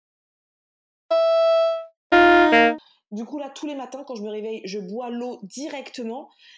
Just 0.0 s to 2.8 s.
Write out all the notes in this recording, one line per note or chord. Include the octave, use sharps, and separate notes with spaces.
E5
D#4 F4
A#3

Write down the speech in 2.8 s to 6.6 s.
Du coup, là, tous les matins, quand je me réveille, je bois l'eau directement.